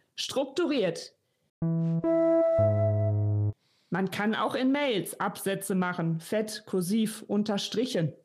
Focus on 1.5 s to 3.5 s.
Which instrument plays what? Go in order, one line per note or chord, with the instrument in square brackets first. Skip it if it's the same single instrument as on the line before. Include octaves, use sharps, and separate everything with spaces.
[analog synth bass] E3
[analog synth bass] E4 [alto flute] E5
[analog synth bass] G#2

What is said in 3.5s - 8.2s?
Man kann auch in Mails Absätze machen, fett, kursiv, unterstrichen.